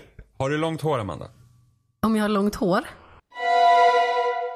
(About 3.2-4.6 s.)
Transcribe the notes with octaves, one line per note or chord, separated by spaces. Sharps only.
B4 F5 F#5 B5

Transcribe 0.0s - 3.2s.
Har du långt hår Amanda? Om jag har långt hår?